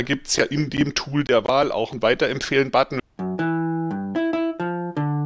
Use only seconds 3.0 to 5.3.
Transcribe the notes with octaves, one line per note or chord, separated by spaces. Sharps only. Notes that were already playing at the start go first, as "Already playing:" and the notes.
F#2
E3
G2
E4
E4
F3
D3